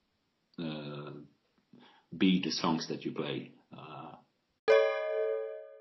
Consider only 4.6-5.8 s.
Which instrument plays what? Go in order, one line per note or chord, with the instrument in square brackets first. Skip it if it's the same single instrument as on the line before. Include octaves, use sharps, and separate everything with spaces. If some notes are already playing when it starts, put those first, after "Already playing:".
[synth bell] A4 C#5 D#5